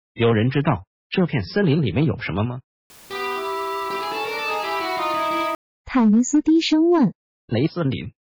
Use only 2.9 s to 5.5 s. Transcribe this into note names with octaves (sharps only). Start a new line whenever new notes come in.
B3 G4
E4
G4
G#4
C#4 A4
D4 A#4
A4
D#4 G#4
E4 G4
E4 F#4
D#4 F4
E4
E4